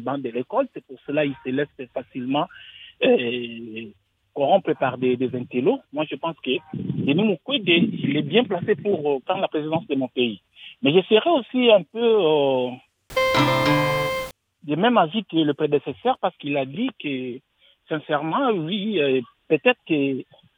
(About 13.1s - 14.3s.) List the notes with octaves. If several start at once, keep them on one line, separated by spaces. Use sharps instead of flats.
C5
A2 C3 D4
C5
B2 D3